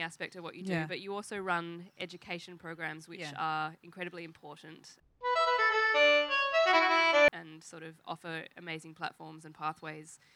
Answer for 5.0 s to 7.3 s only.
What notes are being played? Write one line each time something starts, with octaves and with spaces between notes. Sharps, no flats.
B4
E5
B4
A4
A4
D4
C#5
E5
F#4
E4
F#4
E4
D4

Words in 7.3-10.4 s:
and sort of offer amazing platforms and pathways